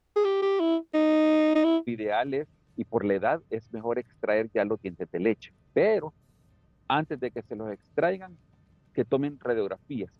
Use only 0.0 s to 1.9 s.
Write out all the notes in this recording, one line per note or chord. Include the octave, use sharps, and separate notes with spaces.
G#4
G4
G4
E4
D#4
D#4
E4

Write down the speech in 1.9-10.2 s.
ideal es, y por la edad, es mejor extraer ya los dientes de leche. Pero antes de que se los extraigan, que tomen radiografías